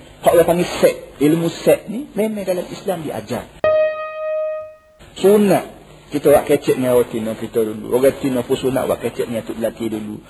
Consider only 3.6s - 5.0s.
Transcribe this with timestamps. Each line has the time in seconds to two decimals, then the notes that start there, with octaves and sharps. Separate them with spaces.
3.64 D#5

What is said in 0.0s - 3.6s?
orang panggil set. Ilmu set ni, memang dalam Islam diajar.